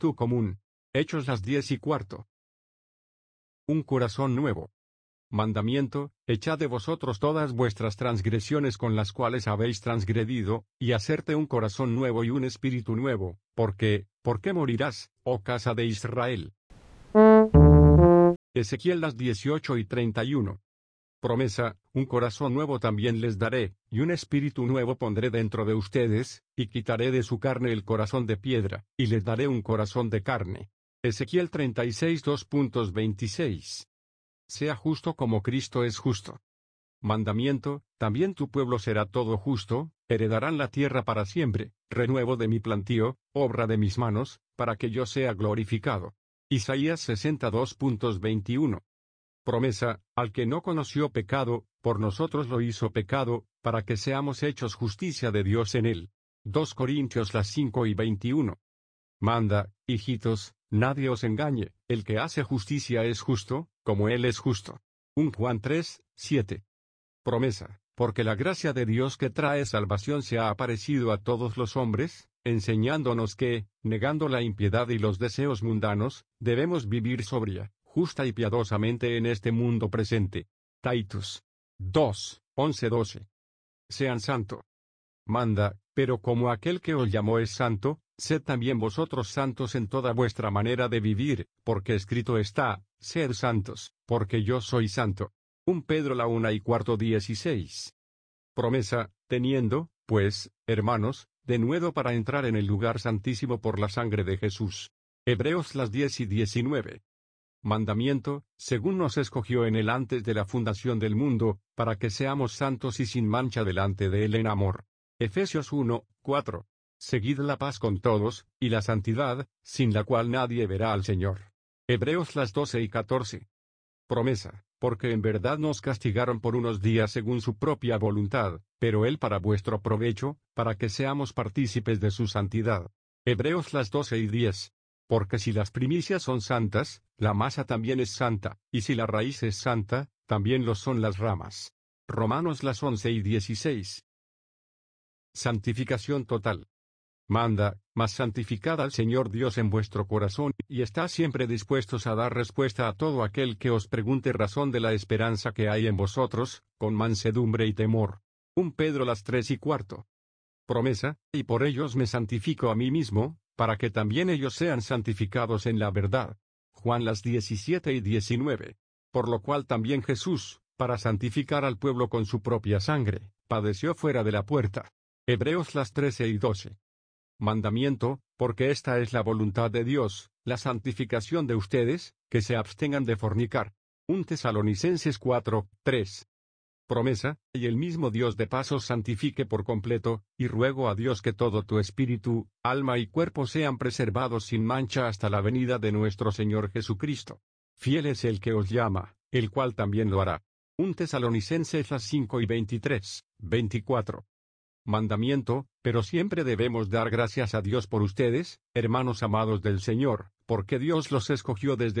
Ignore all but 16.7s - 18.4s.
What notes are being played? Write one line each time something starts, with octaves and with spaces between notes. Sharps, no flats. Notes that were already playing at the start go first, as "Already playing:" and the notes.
A3
D#2 D3
F3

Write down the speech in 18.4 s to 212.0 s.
Ezequiel las 18 y 31 promesa, un corazón nuevo también les daré, y un espíritu nuevo pondré dentro de ustedes, y quitaré de su carne el corazón de piedra, y les daré un corazón de carne. Ezequiel 36 2.26. Sea justo como Cristo es justo. Mandamiento, también tu pueblo será todo justo, heredarán la tierra para siempre, renuevo de mi plantío, obra de mis manos, para que yo sea glorificado. Isaías 62.21 promesa, al que no conoció pecado, por nosotros lo hizo pecado, para que seamos hechos justicia de Dios en él. 2 Corintios las 5 y 21. Manda, hijitos, nadie os engañe, el que hace justicia es justo, como él es justo. 1 Juan 3, 7. Promesa, porque la gracia de Dios que trae salvación se ha aparecido a todos los hombres, enseñándonos que, negando la impiedad y los deseos mundanos, debemos vivir sobria, justa y piadosamente en este mundo presente. Titus 2, 11-12. Sean santo. Manda, pero como aquel que os llamó es santo, sed también vosotros santos en toda vuestra manera de vivir, porque escrito está, sed santos, porque yo soy santo. Un Pedro la una y cuarto dieciséis. Promesa, teniendo, pues, hermanos, de nuevo para entrar en el lugar santísimo por la sangre de Jesús. Hebreos las diez y diecinueve mandamiento, según nos escogió en él antes de la fundación del mundo, para que seamos santos y sin mancha delante de él en amor. Efesios 1, 4. Seguid la paz con todos, y la santidad, sin la cual nadie verá al Señor. Hebreos las 12 y 14. Promesa, porque en verdad nos castigaron por unos días según su propia voluntad, pero él para vuestro provecho, para que seamos partícipes de su santidad. Hebreos las 12 y 10. Porque si las primicias son santas, la masa también es santa, y si la raíz es santa, también lo son las ramas. Romanos las 11 y 16. Santificación total. Manda, mas santificad al Señor Dios en vuestro corazón, y estad siempre dispuestos a dar respuesta a todo aquel que os pregunte razón de la esperanza que hay en vosotros, con mansedumbre y temor. Un Pedro las tres y cuarto. Promesa, y por ellos me santifico a mí mismo, para que también ellos sean santificados en la verdad. Juan las 17 y 19. Por lo cual también Jesús, para santificar al pueblo con su propia sangre, padeció fuera de la puerta. Hebreos las 13 y 12 mandamiento, porque esta es la voluntad de Dios, la santificación de ustedes, que se abstengan de fornicar. 1 Tesalonicenses 4, 3. Promesa, y el mismo Dios de paso santifique por completo, y ruego a Dios que todo tu espíritu, alma y cuerpo sean preservados sin mancha hasta la venida de nuestro Señor Jesucristo. Fiel es el que os llama, el cual también lo hará. 1 Tesalonicenses 5 y 23, 24 mandamiento, pero siempre debemos dar gracias a Dios por ustedes, hermanos amados del Señor, porque Dios los escogió desde